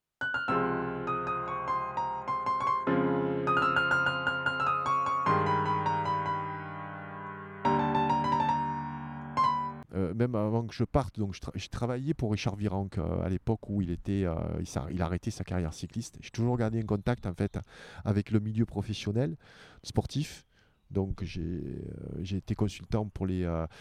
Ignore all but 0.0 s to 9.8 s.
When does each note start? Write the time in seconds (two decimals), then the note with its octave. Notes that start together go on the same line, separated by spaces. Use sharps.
0.21 F#6
0.34 F6
0.48 C#2 C3 F3 G#3 E6
1.07 D#6
1.27 D#6
1.48 C#6
1.68 C6
1.97 A#5
2.28 C6
2.46 C6
2.60 C#6
2.67 C6
2.87 F2 C#3 F3 G#3
3.47 D#6
3.57 F6
3.62 E6
3.76 F6
3.91 F6
4.06 F6
4.27 F6
4.46 F6
4.60 E6
4.67 D#6
4.86 C#6
5.06 C#6
5.26 G2 D#3 G#3 C6
5.46 B5
5.66 B5
5.86 A#5
6.05 B5
6.26 B5
7.65 D#2 D3 G3 A#5
7.79 A5
7.95 A5
8.10 A#5
8.24 B5
8.32 A#5
8.40 A5
8.49 A#5
9.37 C6
9.44 B5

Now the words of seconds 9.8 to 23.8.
Euh, même avant que je parte, donc je, travaillais pour Richard Virenque euh, à l'époque où il était, euh, il, a arrêté sa carrière cycliste. J'ai toujours gardé un contact en fait avec le milieu professionnel sportif. Donc j'ai été consultant pour les,